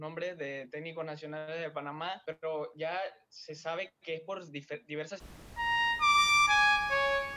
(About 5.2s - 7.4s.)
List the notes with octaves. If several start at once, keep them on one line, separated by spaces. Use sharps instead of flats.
A#5
D6
G#5
C#5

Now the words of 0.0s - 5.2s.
nombres de técnicos nacionales de Panamá, pero ya se sabe que es por diversas